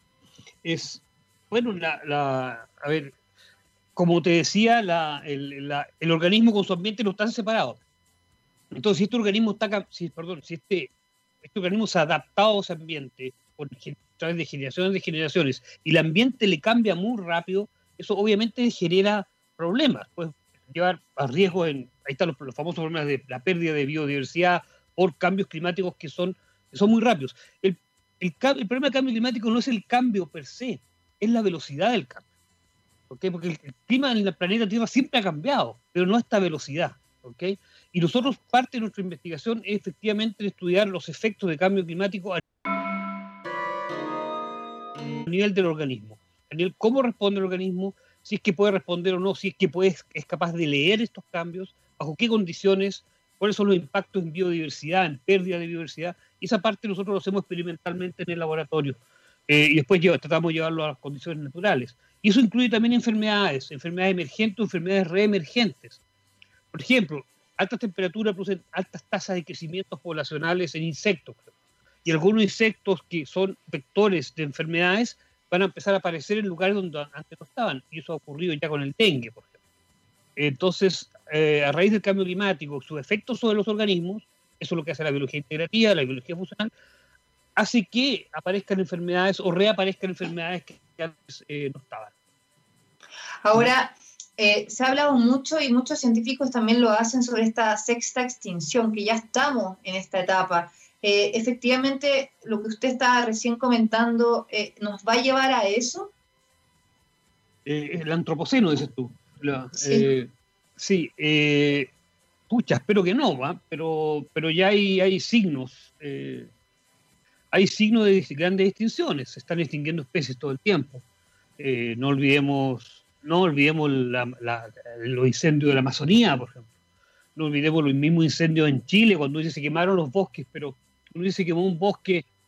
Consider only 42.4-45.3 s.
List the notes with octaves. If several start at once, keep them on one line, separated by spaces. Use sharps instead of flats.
G3 C#4
F3 B4 C#5 D5
F3 A#3 D#4 G#4 D#6
D3 A#3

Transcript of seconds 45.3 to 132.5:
nivel del organismo, a nivel cómo responde el organismo, si es que puede responder o no, si es que puede, es capaz de leer estos cambios, bajo qué condiciones, cuáles son los impactos en biodiversidad, en pérdida de biodiversidad. Y esa parte nosotros lo hacemos experimentalmente en el laboratorio. Eh, y después tratamos de llevarlo a las condiciones naturales. Y eso incluye también enfermedades, enfermedades emergentes o enfermedades reemergentes. Por ejemplo, altas temperaturas producen altas tasas de crecimiento poblacionales en insectos. Y algunos insectos que son vectores de enfermedades van a empezar a aparecer en lugares donde antes no estaban. Y eso ha ocurrido ya con el dengue, por ejemplo. Entonces, eh, a raíz del cambio climático, sus efectos sobre los organismos, eso es lo que hace la biología integrativa, la biología funcional, hace que aparezcan enfermedades o reaparezcan enfermedades que antes eh, no estaban. Ahora, eh, se ha hablado mucho y muchos científicos también lo hacen sobre esta sexta extinción, que ya estamos en esta etapa. Eh, efectivamente, lo que usted estaba recién comentando, ¿nos va a llevar a eso? el antropoceno, dices tú. sí, sí pucha, espero que no, ¿va? Pero, pero ya hay, hay signos hay signos de grandes extinciones, se están extinguiendo especies todo el tiempo. Eh, no olvidemos, no olvidemos los incendios de la Amazonía, por ejemplo. No olvidemos los mismos incendios en Chile, cuando dice se quemaron los bosques, pero uno dice se quemó un bosque,